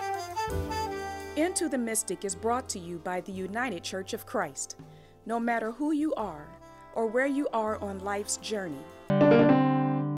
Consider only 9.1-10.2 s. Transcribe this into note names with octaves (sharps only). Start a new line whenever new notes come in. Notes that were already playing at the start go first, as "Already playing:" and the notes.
Already playing: D3 G3
D4
A#3
D4
C4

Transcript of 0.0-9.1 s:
Into the Mystic is brought to you by the United Church of Christ. No matter who you are or where you are on life's journey,